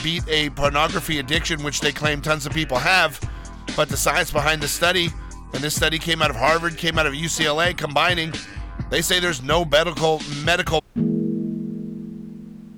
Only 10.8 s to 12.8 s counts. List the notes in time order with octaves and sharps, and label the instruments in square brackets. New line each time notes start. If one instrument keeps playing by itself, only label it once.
[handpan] E3 G#3 A#3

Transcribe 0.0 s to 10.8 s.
beat a pornography addiction, which they claim tons of people have. But the science behind the study, and this study came out of Harvard, came out of UCLA, combining, they say there's no medical medical